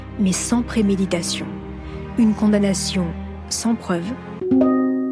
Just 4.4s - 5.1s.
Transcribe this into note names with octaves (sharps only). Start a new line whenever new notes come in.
F#4
C4
D#5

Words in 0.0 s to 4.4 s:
mais sans préméditation. Une condamnation sans preuve,